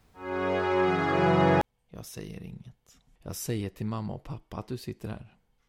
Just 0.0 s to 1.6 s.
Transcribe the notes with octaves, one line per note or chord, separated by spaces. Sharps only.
F#2 F#3 G#4
F#2 C#3 E3 G#4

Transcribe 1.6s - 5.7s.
Jag säger inget. Jag säger till mamma och pappa att du sitter här.